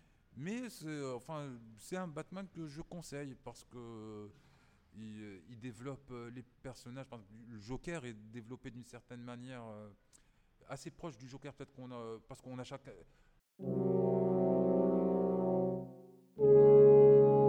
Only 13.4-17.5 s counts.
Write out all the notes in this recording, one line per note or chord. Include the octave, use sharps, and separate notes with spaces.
C2 C3 F#3
D#2 C#3 G#3 C#4 G#4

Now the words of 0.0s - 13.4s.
mais c'est euh, c'est un Batman que je conseille parce que il, euh, développe euh, les personnages. Le Joker est développé d'une certaine manière assez proche du Joker, peut-être qu'on a parce qu'on a chaque